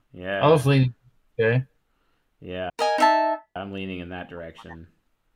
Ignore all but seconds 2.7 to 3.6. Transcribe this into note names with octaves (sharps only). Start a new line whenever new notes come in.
A#4 D#5 G#5
D#4 E5 A5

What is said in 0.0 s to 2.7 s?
Yeah, I was leaning. Okay. yeah,